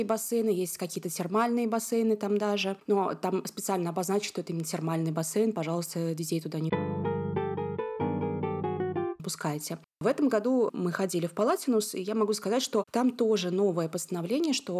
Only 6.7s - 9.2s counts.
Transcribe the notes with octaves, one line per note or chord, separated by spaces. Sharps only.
G2 D3 F3 G#3 A4 B4
G#4 A#4
G4 A4
G#4 A#4
A4 B4
G2 D#3 F#3 B3 D4 G#4 A#4
G#4 A#4
G4 A4
F#4 G#4
F#4
F4 G4